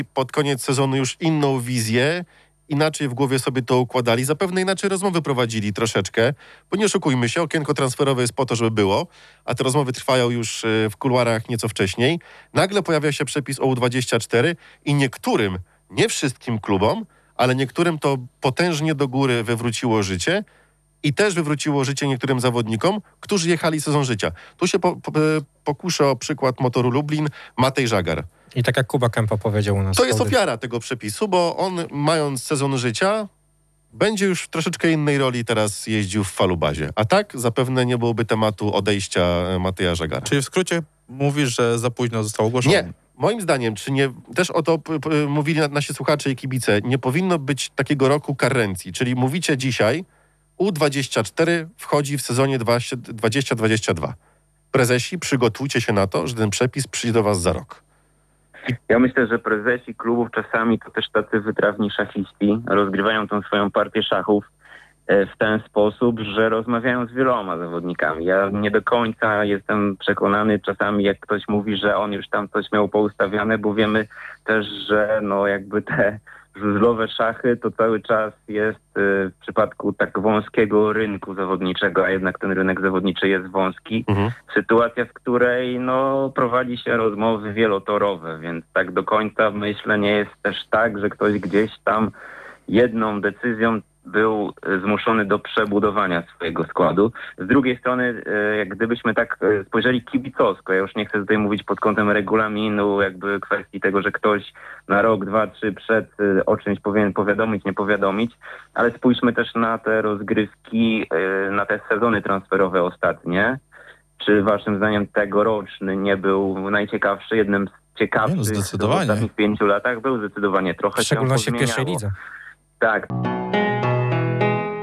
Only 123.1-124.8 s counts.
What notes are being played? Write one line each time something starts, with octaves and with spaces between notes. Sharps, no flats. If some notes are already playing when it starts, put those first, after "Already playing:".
Already playing: B1
B2
G#3
B2
E3
G#3